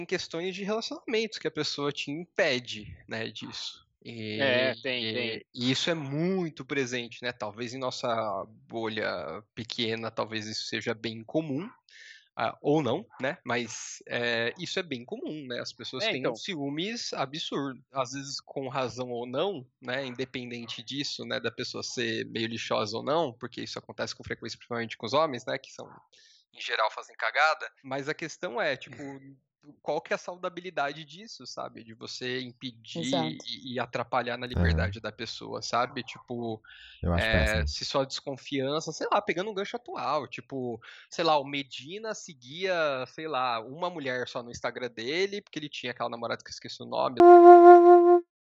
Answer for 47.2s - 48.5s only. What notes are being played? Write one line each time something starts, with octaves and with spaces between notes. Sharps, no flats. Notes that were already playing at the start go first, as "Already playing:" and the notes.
Already playing: F4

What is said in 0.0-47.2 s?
questões de relacionamentos que a pessoa te impede, né, disso. E, É, tem, e- tem. e isso é muito presente, né? Talvez em nossa bolha pequena, talvez isso seja bem comum. ah, ou não, né? Mas é, isso é bem comum, né? As pessoas É, têm então. ciúmes absurdo, às vezes com razão ou não, né? Independente disso, né? Da pessoa ser meio lixosa ou não, porque isso acontece com frequência, principalmente com os homens, né? Que são em geral fazem cagada, mas a questão é, tipo, qual que é a saudabilidade disso, sabe? De você impedir e, e atrapalhar na liberdade da pessoa, sabe? Tipo, acho é, péssimo. se sua desconfiança, sei lá, pegando um gancho atual, tipo, sei lá, o Medina seguia, sei lá, uma mulher só no Instagram dele, porque ele tinha aquela namorada que eu esqueci o nome